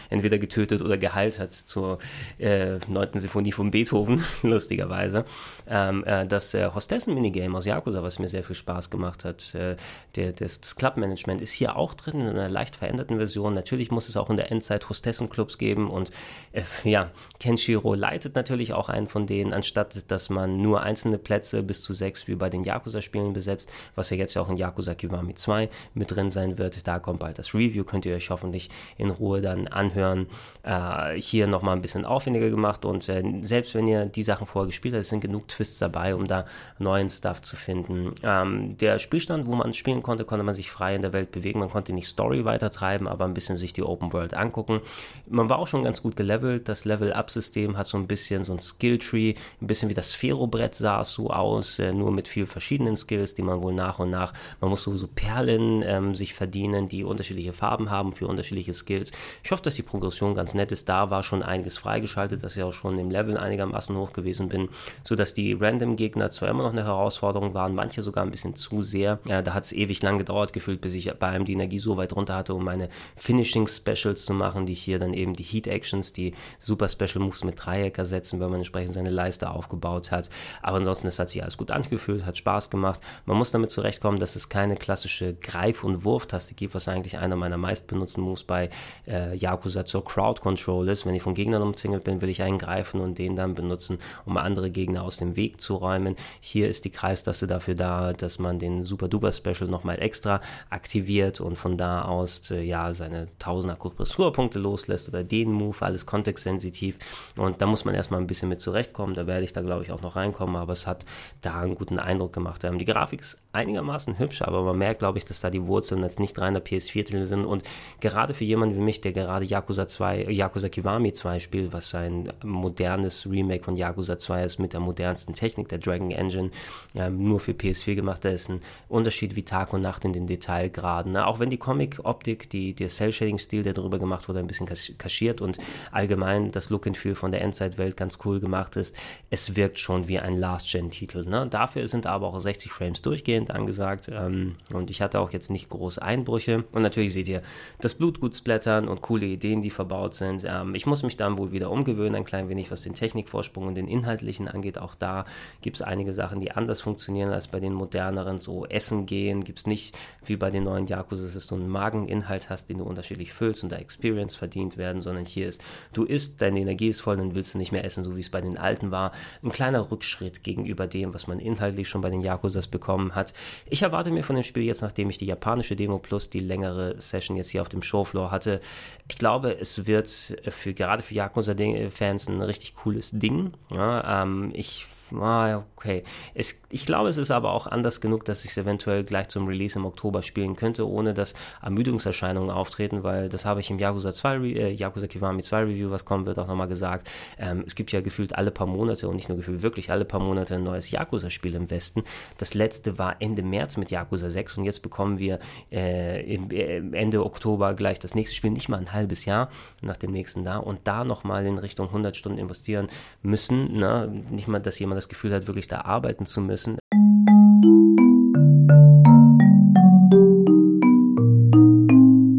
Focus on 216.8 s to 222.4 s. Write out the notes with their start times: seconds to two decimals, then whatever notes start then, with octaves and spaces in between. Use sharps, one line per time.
216.92 G#3
217.28 G#3
217.63 E4
217.98 B3
218.35 D3
218.69 D3
219.05 A#3
219.40 G3
219.76 F#3
220.12 G4
220.47 D#4
220.83 B3
221.17 A#2
221.53 D#4
221.89 C4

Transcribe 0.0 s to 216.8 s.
entweder getötet oder geheilt hat zur äh, 9. Sinfonie von Beethoven, lustigerweise. Ähm, äh, das äh, Hostessen-Minigame aus Yakuza, was mir sehr viel Spaß gemacht hat, äh, der, das, das Club-Management ist hier auch drin in einer leicht veränderten Version. Natürlich natürlich muss es auch in der Endzeit Hostessenclubs geben und äh, ja, Kenshiro leitet natürlich auch einen von denen, anstatt dass man nur einzelne Plätze bis zu sechs wie bei den Yakuza-Spielen besetzt, was ja jetzt ja auch in Yakuza Kiwami 2 mit drin sein wird. Da kommt bald das Review, könnt ihr euch hoffentlich in Ruhe dann anhören. Äh, hier nochmal ein bisschen aufwendiger gemacht und äh, selbst wenn ihr die Sachen vorher gespielt habt, sind genug Twists dabei, um da neuen Stuff zu finden. Ähm, der Spielstand, wo man spielen konnte, konnte man sich frei in der Welt bewegen. Man konnte nicht Story weitertreiben, aber ein bisschen bisschen sich die Open World angucken. Man war auch schon ganz gut gelevelt. Das Level-Up-System hat so ein bisschen so ein Skill-Tree, ein bisschen wie das Sphero-Brett sah es so aus, äh, nur mit viel verschiedenen Skills, die man wohl nach und nach, man muss so, so Perlen ähm, sich verdienen, die unterschiedliche Farben haben für unterschiedliche Skills. Ich hoffe, dass die Progression ganz nett ist. Da war schon einiges freigeschaltet, dass ich auch schon im Level einigermaßen hoch gewesen bin, so dass die Random-Gegner zwar immer noch eine Herausforderung waren, manche sogar ein bisschen zu sehr. Ja, da hat es ewig lang gedauert gefühlt, bis ich bei einem die Energie so weit runter hatte, um meine Finishing-Specials zu machen, die hier dann eben die Heat-Actions, die Super-Special-Moves mit Dreieck ersetzen, wenn man entsprechend seine Leiste aufgebaut hat. Aber ansonsten, es hat sich alles gut angefühlt, hat Spaß gemacht. Man muss damit zurechtkommen, dass es keine klassische Greif- und Wurftaste gibt, was eigentlich einer meiner meistbenutzten Moves bei äh, Yakuza zur Crowd Control ist. Wenn ich von Gegnern umzingelt bin, will ich einen greifen und den dann benutzen, um andere Gegner aus dem Weg zu räumen. Hier ist die Kreistaste dafür da, dass man den Super Duper Special nochmal extra aktiviert und von da aus äh, ja seine 1000 Akupressurpunkte loslässt oder den Move, alles kontextsensitiv. Und da muss man erstmal ein bisschen mit zurechtkommen. Da werde ich da glaube ich auch noch reinkommen, aber es hat da einen guten Eindruck gemacht. Ähm, die Grafik ist einigermaßen hübsch, aber man merkt glaube ich, dass da die Wurzeln jetzt nicht reiner PS4-Titel sind und gerade für jemanden wie mich, der gerade Yakuza 2, Yakuza Kiwami 2 spielt, was sein modernes Remake von Yakuza 2 ist mit der modernsten Technik, der Dragon Engine, ähm, nur für PS4 gemacht, da ist ein Unterschied wie Tag und Nacht in den Detailgraden. Ne? Auch wenn die Comic-Optik, die, der Cell-Shading-Stil, der darüber gemacht wurde, ein bisschen kaschiert und allgemein das Look and Feel von der Endzeit-Welt ganz cool gemacht ist, es wirkt schon wie ein Last-Gen-Titel. Ne? Dafür sind aber auch 60 Frames durchgehend angesagt ähm, und ich hatte auch jetzt nicht große Einbrüche. Und natürlich seht ihr das Blut gut splattern und coole Ideen, die verbaut sind. Ähm, ich muss mich dann wohl wieder umgewöhnen, ein klein wenig, was den Technikvorsprung und den inhaltlichen angeht. Auch da gibt es einige Sachen, die anders funktionieren als bei den moderneren. So Essen gehen gibt es nicht wie bei den neuen Yakuza, dass du einen Mageninhalt hast, den du unterschiedlich füllst und da Experience verdient werden, sondern hier ist, du isst, deine Energie ist voll, dann willst du nicht mehr essen, so wie es bei den alten war. Ein kleiner Rückschritt gegenüber dem, was man inhaltlich schon bei den Yakuzas bekommen hat. Ich erwarte mir von dem Spiel jetzt, nachdem ich die japanische Demo plus die längere Session jetzt hier auf dem Showfloor hatte, ich glaube, es wird für gerade für Yakuza-Fans ein richtig cooles Ding. Ja, ähm, ich ah, okay. Es, ich glaube, es ist aber auch anders genug, dass ich es eventuell gleich zum Release im Oktober spielen könnte, ohne dass Ermüdungserscheinungen auftreten, weil das habe ich im Yakuza 2, äh, Yakuza Kiwami 2 Review, was kommen wird, auch nochmal gesagt. Ähm, es gibt ja gefühlt alle paar Monate und nicht nur gefühlt, wirklich alle paar Monate ein neues Yakuza-Spiel im Westen. Das letzte war Ende März mit Yakuza 6 und jetzt bekommen wir äh, im, äh, Ende Oktober gleich das nächste Spiel, nicht mal ein halbes Jahr nach dem nächsten da und da nochmal in Richtung 100 Stunden investieren müssen. Ne? Nicht mal, dass jemand das Gefühl hat, wirklich da arbeiten zu müssen.